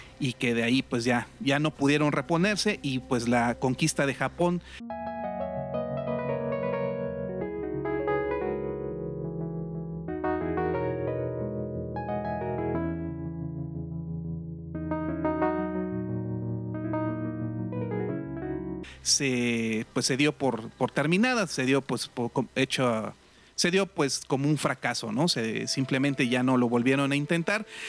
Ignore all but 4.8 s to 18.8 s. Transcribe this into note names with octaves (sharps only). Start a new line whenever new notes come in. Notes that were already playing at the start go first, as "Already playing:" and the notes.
Already playing: A#3
D#2 E5 G#5
A#3 E5 G#5
F#3 D#5 F#5
D#2 C#5 E5
C#3
A#3 B4 D#5
C#3
E5
A#3 B4 D#5
B4
C#3
A#4 C#5
A#3
C#5
F#3
B4
C#3 A#4 C#5
A#3
D#2
F#3 F#4
C#2 E4 G#4
C#2
D#4 F#4
C#3
E4 G#4
C#2
C#5
C#3 G#4 B4
C#2
B4
G#3 F#4 A#4
C#2
C#2
E3
C#3
E3
E3
C#2
E3
C#2
E2 D#4 F#4
E2 D#4 F#4
E2 E4 G#4
E2 F#4 A#4
B2 A#4 C#5
E2
B2 B4 D#5
E2
G#3
E2
E2
E2 G#5
G#3 D#5 F#5
E2 E5 G#5
B2 F#4 A#4
E2 E4 G#4
E2 C#4 E4
E2
C#3
E3
C#3
C#3
E2
E3
E2
E2
E2
E2
E2 D#4
E2 D#4
E2 C#4 E4
E2 D#4 F#4
F#3 D#4 F#4
F#3
F#3
A#2
A#2
A#2
A#2
A#2
A#3 D#4
E4
A#2 D#4
A#3
A#3
A#2
F#3
A#2 B4
A#4
F#3 G#4
F#4
C#3 C#4 E4
C#2
E4
C#2 D#4 F#4
F#3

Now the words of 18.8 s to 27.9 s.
se, pues, se dio por, por terminada, se dio pues por hecho se dio pues como un fracaso, ¿no? Se, simplemente ya no lo volvieron a intentar.